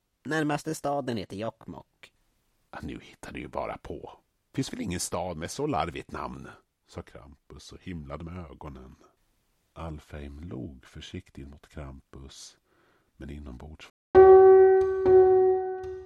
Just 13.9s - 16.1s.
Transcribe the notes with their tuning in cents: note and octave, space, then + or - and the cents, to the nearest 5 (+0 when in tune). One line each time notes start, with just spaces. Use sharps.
F#4 +45
F#4 +20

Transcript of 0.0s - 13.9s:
Närmaste staden heter Jokkmokk. Ja, nu hittar du ju bara på. Finns väl ingen stad med så larvigt namn? Sa Krampus och himlade med ögonen. Alfheim log försiktigt mot Krampus. Men inombords